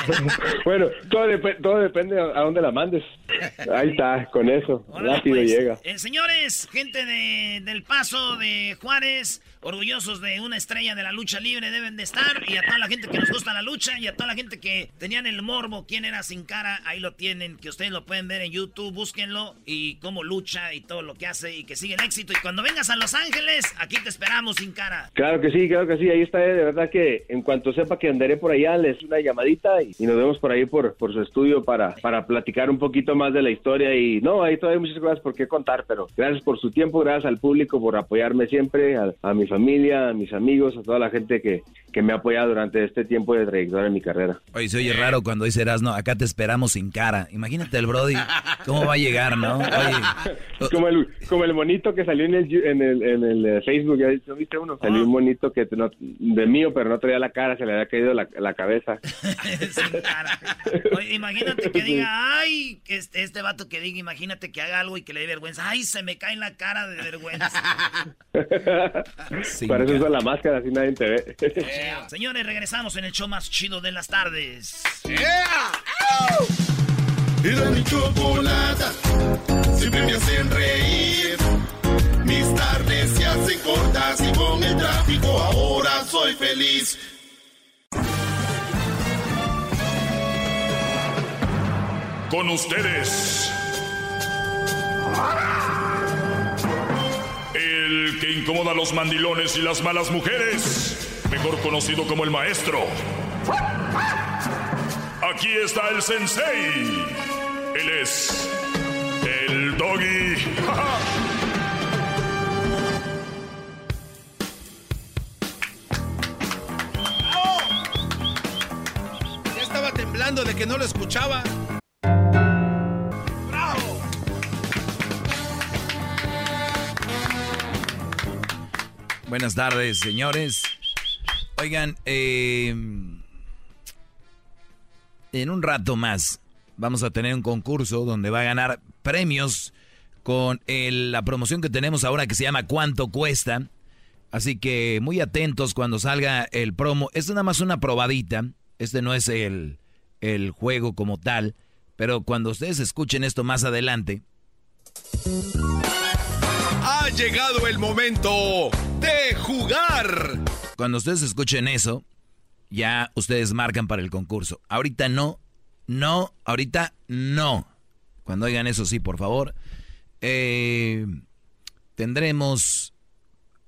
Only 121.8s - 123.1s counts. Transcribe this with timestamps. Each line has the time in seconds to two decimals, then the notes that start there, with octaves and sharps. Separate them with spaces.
122.03 G2 F3
122.33 A#1 F#4 E6